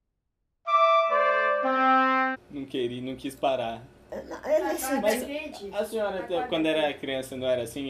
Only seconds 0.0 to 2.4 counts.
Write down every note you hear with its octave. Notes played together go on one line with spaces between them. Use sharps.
E5 D6
A3 C5 D5
C4